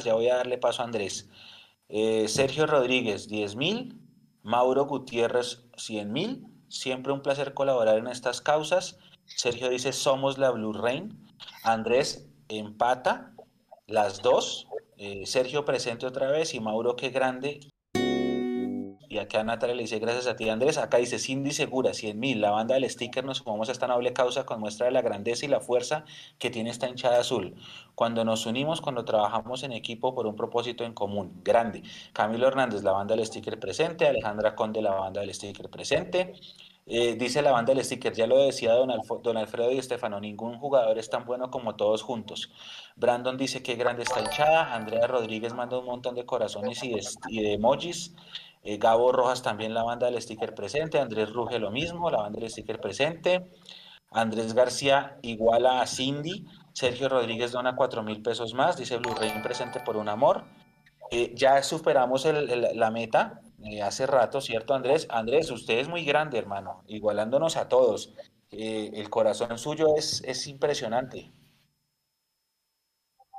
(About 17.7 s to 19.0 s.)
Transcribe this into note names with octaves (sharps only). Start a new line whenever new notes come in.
C#2 B3 F#4
G2